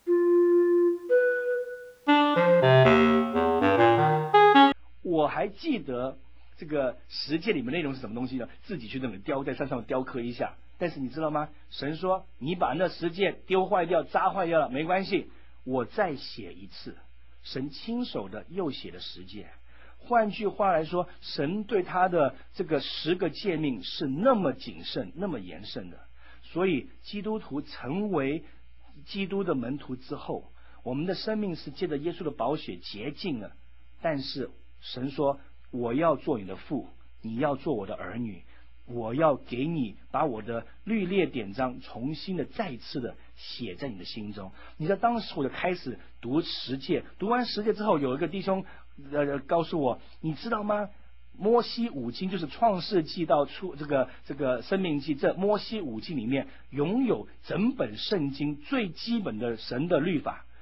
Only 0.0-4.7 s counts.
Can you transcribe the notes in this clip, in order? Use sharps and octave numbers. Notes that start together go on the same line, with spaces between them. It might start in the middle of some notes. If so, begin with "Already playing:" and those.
F4
B4
D4
F3
C3
D#2
E2
G2
A#2
D#3
G#4
C#4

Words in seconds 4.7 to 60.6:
我还记得这个十诫里面内容是什么东西呢？自己去那里雕在山上雕刻一下。但是你知道吗？神说，你把那十诫丢坏掉、扎坏掉了，没关系。我再写一次，神亲手的又写了十诫。换句话来说，神对他的这个十个诫命是那么谨慎、那么严慎的。所以，基督徒成为基督的门徒之后，我们的生命是借着耶稣的宝血洁净了。但是，神说：“我要做你的父，你要做我的儿女。”我要给你把我的律列典章重新的再次的写在你的心中。你知道当时我就开始读十诫，读完十诫之后，有一个弟兄呃告诉我，你知道吗？摩西五经就是创世纪到出这个这个生命记，这摩西五经里面拥有整本圣经最基本的神的律法。